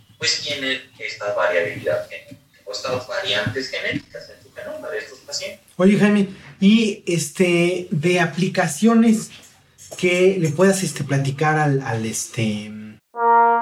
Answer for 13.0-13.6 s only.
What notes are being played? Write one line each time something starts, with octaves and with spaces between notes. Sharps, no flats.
A#3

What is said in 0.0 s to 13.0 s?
pues tienen esta variabilidad genética o estas variantes genéticas en su genoma de estos pacientes. Oye, Jaime, y este, de aplicaciones que le puedas este, platicar al, al, este,